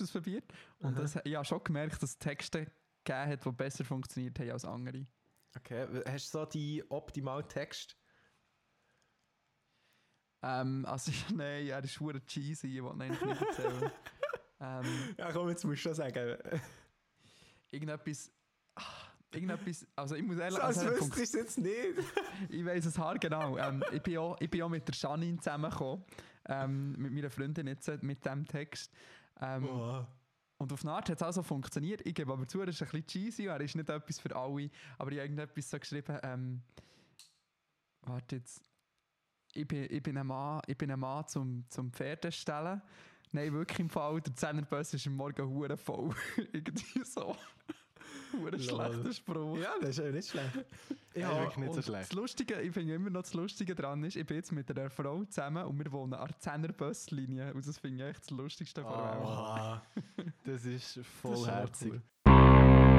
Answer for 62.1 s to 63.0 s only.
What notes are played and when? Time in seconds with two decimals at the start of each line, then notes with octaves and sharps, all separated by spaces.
62.26 C2